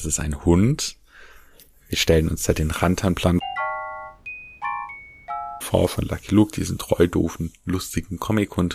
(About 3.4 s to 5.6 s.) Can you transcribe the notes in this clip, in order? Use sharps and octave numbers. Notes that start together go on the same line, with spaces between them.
F#5 G5 F7
D#5 G5 A5 C#6 F6 B6
D#7
G#5 A#5 C6 C#6 A6 D7
C#7
F5 G#5 E6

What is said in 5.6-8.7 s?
vor von Lucky Luke, diesen treu doofen, lustigen Comic-Hund